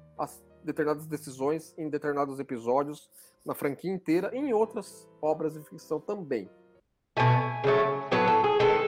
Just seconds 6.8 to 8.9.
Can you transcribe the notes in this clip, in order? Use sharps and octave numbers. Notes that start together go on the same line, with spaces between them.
B2 A3 G#5
C#3 F#3 A3
A2 F#3 B3 B4
A4
G#4
D#3 G#3 B3 A4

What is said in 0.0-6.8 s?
as determinadas decisões em determinados episódios, na franquia inteira e em outras obras de ficção também.